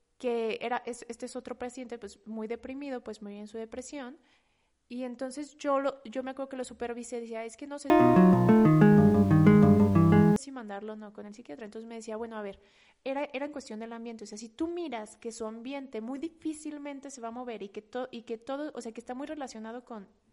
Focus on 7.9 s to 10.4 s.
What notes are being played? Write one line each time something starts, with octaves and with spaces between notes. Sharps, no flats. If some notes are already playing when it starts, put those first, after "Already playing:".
Already playing: D#4 F4
B2
F#3
B1
A3
D#3
G#3
G2
G2
D#3
G#3
G2
G2
E3
G#3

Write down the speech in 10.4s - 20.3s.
si mandarlo o no con el psiquiatra. Entonces me decía, bueno, a ver, era, era en cuestión del ambiente. O sea, si tú miras que su ambiente muy difícilmente se va a mover y que, to- y que todo, o sea, que está muy relacionado con,